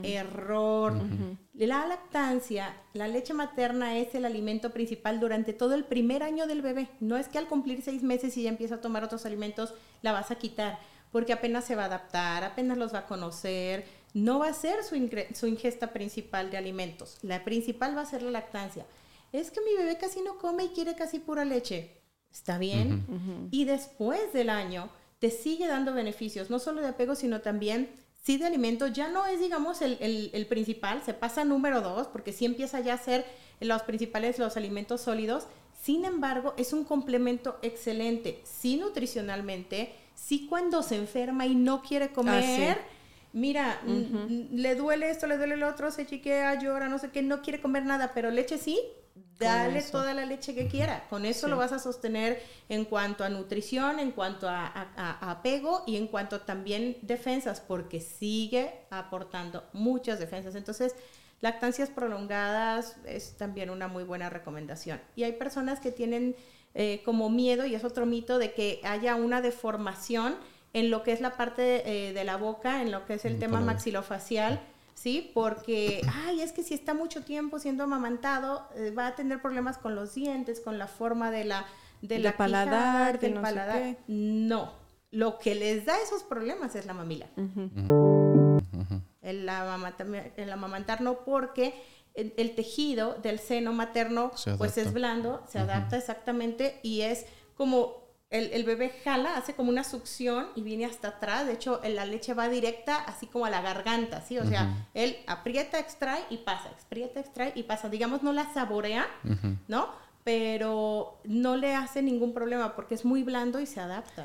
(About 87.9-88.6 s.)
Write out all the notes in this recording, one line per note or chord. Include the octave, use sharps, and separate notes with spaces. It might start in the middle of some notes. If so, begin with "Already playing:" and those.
Already playing: D3 A4
G3
D3